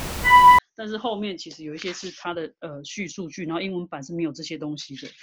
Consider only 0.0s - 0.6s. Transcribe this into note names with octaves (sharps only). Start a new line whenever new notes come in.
B5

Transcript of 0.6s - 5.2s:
但是后面其实有一些是它的呃叙述句，然后英文版是没有这些东西的，